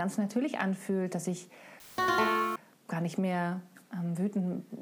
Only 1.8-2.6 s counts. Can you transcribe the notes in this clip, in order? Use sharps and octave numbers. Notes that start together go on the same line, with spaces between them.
F#4
F4
A3